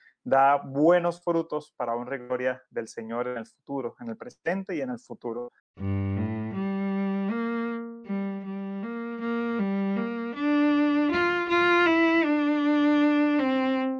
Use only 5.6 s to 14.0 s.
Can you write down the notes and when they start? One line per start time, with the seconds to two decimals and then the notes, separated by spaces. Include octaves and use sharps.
5.78 G2
6.16 A2
6.54 G3
7.31 A#3
8.06 G3
8.44 G3
8.83 A#3
9.21 A#3
9.59 G3
9.96 A#3
10.35 D4
11.11 F4
11.49 F4
11.86 E4
12.24 D4
13.39 C4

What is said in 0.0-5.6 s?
da buenos frutos para honra y gloria del Señor en el futuro, en el presente y en el futuro.